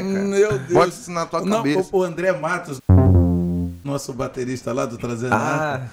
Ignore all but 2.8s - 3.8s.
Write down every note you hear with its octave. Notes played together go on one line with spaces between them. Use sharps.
F#2
C3
F#2
F2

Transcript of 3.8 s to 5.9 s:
nosso baterista lá do Trazendo Ah.